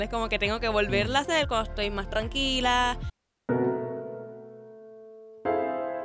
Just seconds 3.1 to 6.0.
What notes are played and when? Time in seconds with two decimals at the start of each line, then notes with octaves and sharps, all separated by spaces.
3.49 B2 A3 B3 F#4 A#4
3.65 A3
5.45 E4 G#4 A4 C5 F5